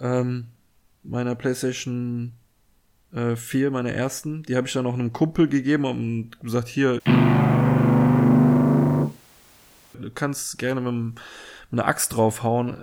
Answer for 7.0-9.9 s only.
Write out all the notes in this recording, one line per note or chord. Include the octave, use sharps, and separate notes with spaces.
D2 B2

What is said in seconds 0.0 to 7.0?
Ähm, meiner PlayStation äh, 4, meiner ersten, die habe ich dann noch einem Kumpel gegeben und gesagt, hier,